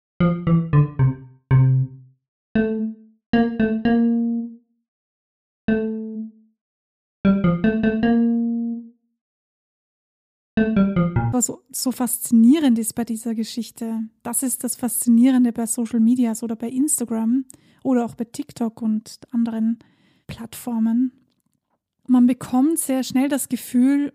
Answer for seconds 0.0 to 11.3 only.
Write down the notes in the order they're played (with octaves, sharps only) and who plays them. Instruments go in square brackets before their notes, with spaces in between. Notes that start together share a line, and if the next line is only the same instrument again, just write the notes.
[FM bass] F3
E3
D3
C3
C3
A3
A#3
A3
A#3
A3
G3
F3
A3
A3
A#3
A3
G3
F3
A#2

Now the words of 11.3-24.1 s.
was so faszinierend ist bei dieser Geschichte. Das ist das Faszinierende bei Social Medias oder bei Instagram oder auch bei TikTok und anderen Plattformen. Man bekommt sehr schnell das Gefühl,